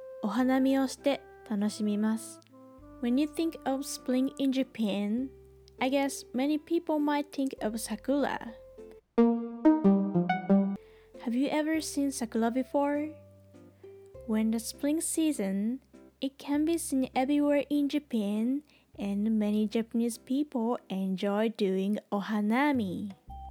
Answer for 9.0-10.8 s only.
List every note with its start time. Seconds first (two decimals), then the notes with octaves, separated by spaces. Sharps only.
9.18 A#3
9.65 D#4
9.84 G3
10.15 F3
10.29 F#5
10.49 G3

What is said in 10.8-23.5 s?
Have you ever seen sakura before? When the spring season, it can be seen everywhere in Japan and many Japanese people enjoy doing お花見。